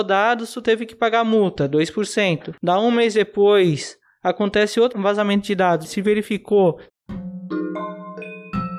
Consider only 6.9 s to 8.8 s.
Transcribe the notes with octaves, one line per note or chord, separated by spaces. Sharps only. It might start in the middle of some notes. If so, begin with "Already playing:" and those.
F3 F#3
D#4 F4 G#4
D#5 C6
A4 D#7
F3 F#3 E6 E7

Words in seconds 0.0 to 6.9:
dados, tu teve que pagar multa, 2%. Dá um mês depois, acontece outro vazamento de dados, se verificou